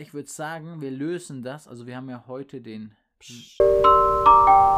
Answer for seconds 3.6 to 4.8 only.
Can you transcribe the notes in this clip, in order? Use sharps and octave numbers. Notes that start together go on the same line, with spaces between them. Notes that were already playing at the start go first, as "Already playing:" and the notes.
Already playing: G4 A#4 D5
C6 E6
A#5 D6
G5